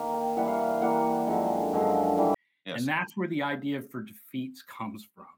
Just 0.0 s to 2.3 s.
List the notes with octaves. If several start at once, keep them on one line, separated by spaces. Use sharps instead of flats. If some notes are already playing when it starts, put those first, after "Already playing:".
Already playing: D#3 A#3
G5
E3 G3 A#3 F#5
F5
F5
E3 G3 A#3 F#5
F#2 D3 F3 G#3
F#2 D3 F3 G#3
E3 G3